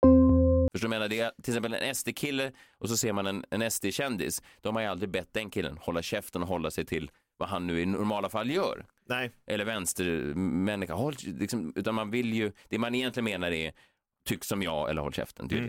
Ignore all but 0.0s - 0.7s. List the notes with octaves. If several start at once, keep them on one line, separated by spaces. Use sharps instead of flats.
E2 C4 C5
E2